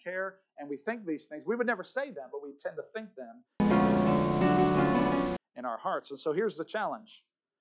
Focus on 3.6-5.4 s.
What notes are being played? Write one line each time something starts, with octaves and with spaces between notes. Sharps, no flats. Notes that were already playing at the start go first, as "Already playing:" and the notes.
Already playing: F2 G#3 B3
D2 C#4 F4
D3
F#3 D4 F#4
D4 F#4
D2 C#4 F4
B3 D4
B3
C#4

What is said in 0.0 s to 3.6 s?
care. And we think these things. We would never say them, but we tend to think them